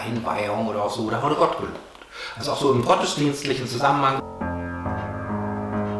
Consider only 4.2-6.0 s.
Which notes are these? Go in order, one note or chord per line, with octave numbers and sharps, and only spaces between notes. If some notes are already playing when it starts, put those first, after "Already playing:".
Already playing: F1
F2
G#1
G#2
G#2